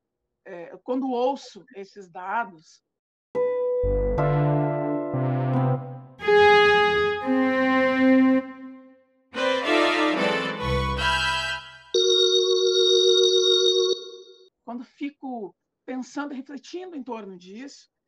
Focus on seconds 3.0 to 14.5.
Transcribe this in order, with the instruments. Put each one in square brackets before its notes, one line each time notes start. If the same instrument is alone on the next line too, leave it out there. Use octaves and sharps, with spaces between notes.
[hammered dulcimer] B4
[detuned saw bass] G1
[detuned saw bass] D3 [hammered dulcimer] D4 F4 E5
[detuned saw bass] C3
[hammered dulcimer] B3 C4
[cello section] G#4
C4
[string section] C4 B4 C5 D5
D#4 F4 A4 D5 E5 F5
E3 F#3 G#3 C4 A4 D5
C2 B4 C#6
E5 G#5 B5 F6 G6
[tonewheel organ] F#4 A#4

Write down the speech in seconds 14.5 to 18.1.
quando fico pensando, refletindo em torno disso,